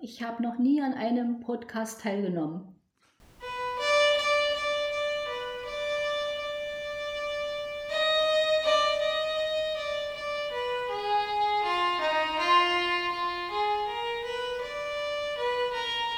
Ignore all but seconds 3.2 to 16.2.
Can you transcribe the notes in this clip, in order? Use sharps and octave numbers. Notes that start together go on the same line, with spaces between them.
B4
D5
D5
D5
D5
B4
D5
D5
D#5
D5
D#5
D5
D5
B4
G#4
F4
D#4
F4
F4
G#4
A#4
B4
D5
B4
A#4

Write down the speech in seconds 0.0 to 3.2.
Ich habe noch nie an einem Podcast teilgenommen.